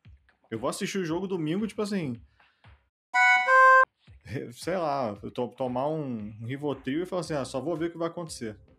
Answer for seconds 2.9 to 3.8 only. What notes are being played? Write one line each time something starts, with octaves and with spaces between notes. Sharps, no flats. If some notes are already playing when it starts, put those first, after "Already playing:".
F#5 B5
C5